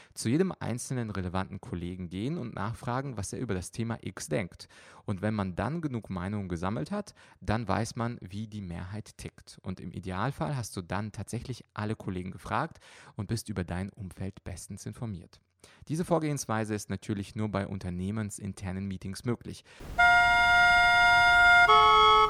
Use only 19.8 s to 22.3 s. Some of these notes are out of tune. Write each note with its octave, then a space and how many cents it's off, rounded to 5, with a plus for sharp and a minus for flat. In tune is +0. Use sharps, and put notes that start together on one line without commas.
F5 +25 A#5 +30
A4 -40 C#6 +0